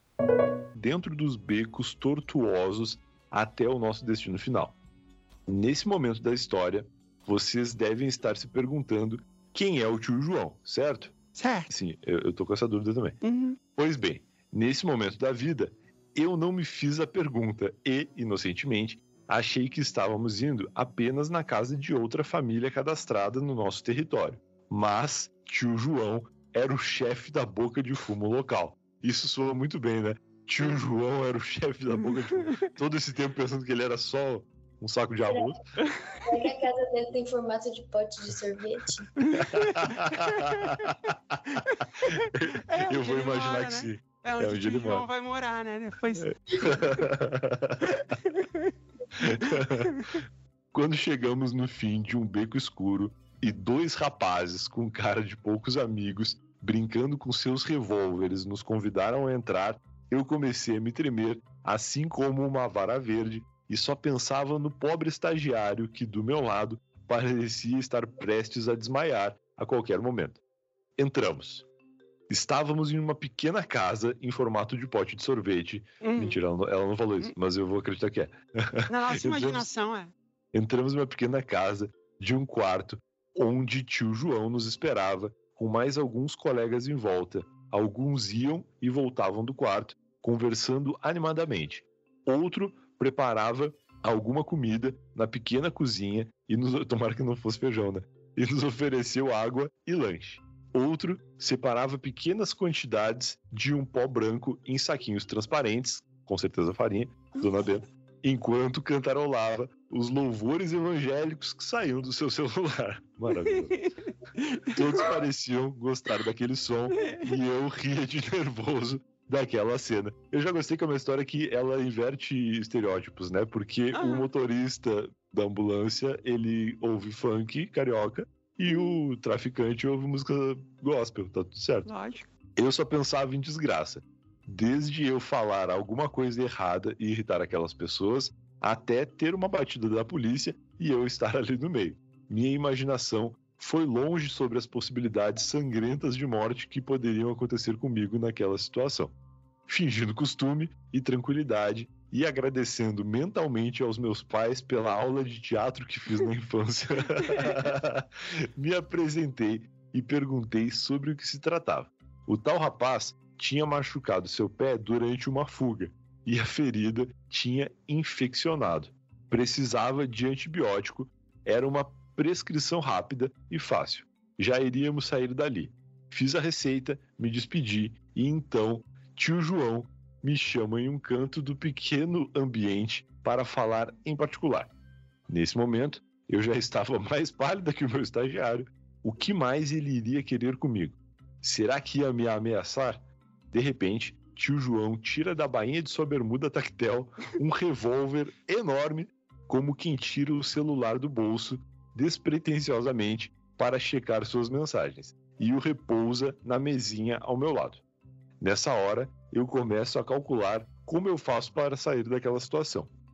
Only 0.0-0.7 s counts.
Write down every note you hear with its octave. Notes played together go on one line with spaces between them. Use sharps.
B2 C#5
B4
C#5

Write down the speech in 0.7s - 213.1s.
dentro dos becos tortuosos até o nosso destino final. Nesse momento da história, vocês devem estar se perguntando quem é o tio João, certo? Certo. Sim, eu, eu tô com essa dúvida também. Uhum. Pois bem, nesse momento da vida, eu não me fiz a pergunta e, inocentemente, achei que estávamos indo apenas na casa de outra família cadastrada no nosso território. Mas tio João era o chefe da boca de fumo local. Isso soa muito bem, né? Tio João era o chefe da boca de fumo. Todo esse tempo pensando que ele era só um saco de arroz. Será que a casa dele tem formato de pote de sorvete? É, eu vou imaginar mora, que né? sim. É onde É o onde tio ele João mora. vai morar, né? Depois. Quando chegamos no fim de um beco escuro e dois rapazes com cara de poucos amigos brincando com seus revólveres nos convidaram a entrar, eu comecei a me tremer, assim como uma vara verde, e só pensava no pobre estagiário que, do meu lado, parecia estar prestes a desmaiar a qualquer momento. Entramos. Estávamos em uma pequena casa em formato de pote de sorvete. Hum. Mentira, ela não, ela não falou isso, mas eu vou acreditar que é. Na nossa imaginação, é. Entramos numa pequena casa de um quarto onde tio João nos esperava com mais alguns colegas em volta. Alguns iam e voltavam do quarto, conversando animadamente. Outro preparava alguma comida na pequena cozinha e nos tomara que não fosse feijão, né? E nos ofereceu água e lanche. Outro separava pequenas quantidades de um pó branco em saquinhos transparentes, com certeza farinha, dona Benta, enquanto cantarolava os louvores evangélicos que saíam do seu celular. Maravilhoso. Todos pareciam gostar daquele som e eu ria de nervoso daquela cena. Eu já gostei que é uma história que ela inverte estereótipos, né? Porque o Aham. motorista da ambulância, ele ouve funk carioca e o traficante ouve música gospel, tá tudo certo. Lógico. Eu só pensava em desgraça. Desde eu falar alguma coisa errada e irritar aquelas pessoas, até ter uma batida da polícia e eu estar ali no meio. Minha imaginação foi longe sobre as possibilidades sangrentas de morte que poderiam acontecer comigo naquela situação. Fingindo costume e tranquilidade e agradecendo mentalmente aos meus pais pela aula de teatro que fiz na infância, me apresentei e perguntei sobre o que se tratava. O tal rapaz tinha machucado seu pé durante uma fuga e a ferida tinha infeccionado. Precisava de antibiótico, era uma prescrição rápida e fácil. Já iríamos sair dali. Fiz a receita, me despedi e então tio João me chama em um canto do pequeno ambiente para falar em particular. Nesse momento, eu já estava mais pálida que o meu estagiário. O que mais ele iria querer comigo? Será que ia me ameaçar? De repente, tio João tira da bainha de sua bermuda tactel um revólver enorme, como quem tira o celular do bolso despretensiosamente para checar suas mensagens e o repousa na mesinha ao meu lado. Nessa hora, eu começo a calcular como eu faço para sair daquela situação.